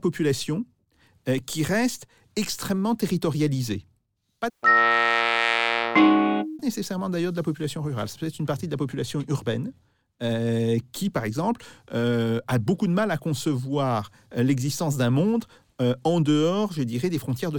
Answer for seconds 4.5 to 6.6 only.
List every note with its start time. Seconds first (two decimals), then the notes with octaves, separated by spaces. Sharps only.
4.64 A#2 E6 A#6
5.95 G#3 C#4 D#4 F#4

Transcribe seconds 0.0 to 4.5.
population euh, qui reste extrêmement territorialisée. Pas